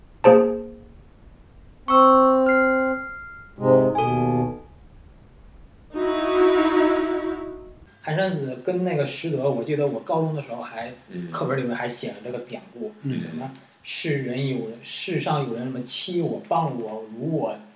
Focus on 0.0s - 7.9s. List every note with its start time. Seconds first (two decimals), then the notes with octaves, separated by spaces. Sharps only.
0.24 A#3 G#4 C5 A5
1.88 C4 C#6 E6
2.46 F6 C7
3.59 G#2 C3 G#3
3.95 D#2 B2 A4 G#5
5.96 D#4 E4 F#4